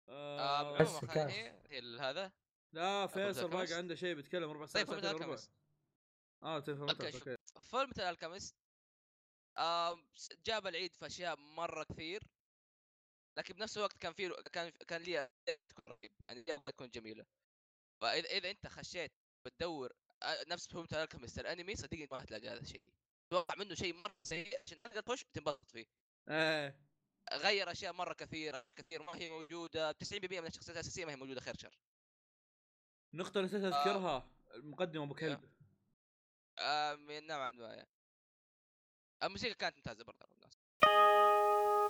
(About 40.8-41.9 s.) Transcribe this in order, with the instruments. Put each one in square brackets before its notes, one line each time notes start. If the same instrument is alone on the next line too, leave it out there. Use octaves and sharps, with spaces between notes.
[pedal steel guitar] G#4 D#5